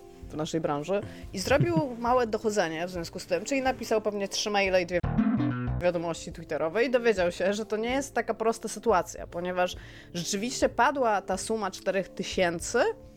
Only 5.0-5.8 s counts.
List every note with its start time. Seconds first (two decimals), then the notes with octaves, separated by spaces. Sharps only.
5.03 D#1
5.18 G#3 A3 B3 C4
5.37 B2 D4
5.50 B2
5.67 B1